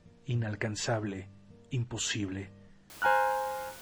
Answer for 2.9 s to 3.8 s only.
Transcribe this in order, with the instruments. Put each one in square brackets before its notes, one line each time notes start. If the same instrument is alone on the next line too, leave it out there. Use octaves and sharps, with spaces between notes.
[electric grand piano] C5 G#5 A#5 F6 F#6